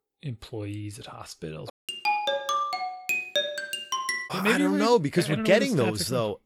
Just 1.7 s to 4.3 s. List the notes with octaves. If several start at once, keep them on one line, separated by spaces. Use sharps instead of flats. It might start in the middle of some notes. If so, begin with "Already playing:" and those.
F7
G#5
C#5
D6
F#5
D#7
D5
G6
F7
C6
B6